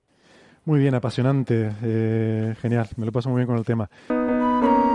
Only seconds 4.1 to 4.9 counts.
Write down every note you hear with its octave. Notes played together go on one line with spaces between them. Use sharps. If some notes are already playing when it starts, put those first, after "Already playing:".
Already playing: B3 D#4
B3 D#4
B5
A#3 C#4 A#5 B5